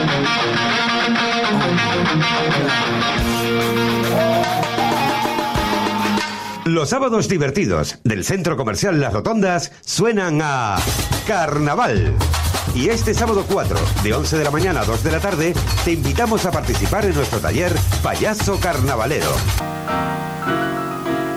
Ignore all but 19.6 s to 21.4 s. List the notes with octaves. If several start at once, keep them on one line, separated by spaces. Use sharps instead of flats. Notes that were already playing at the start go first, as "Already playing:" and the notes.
Already playing: F#2 D#3 A#3 D#4
F#2 D#3 A#3 D#4 E6
E6
C#3 F#3 A#3 E4 F#6
F#6
E6
D#6
C#3 F#3 A#3 E4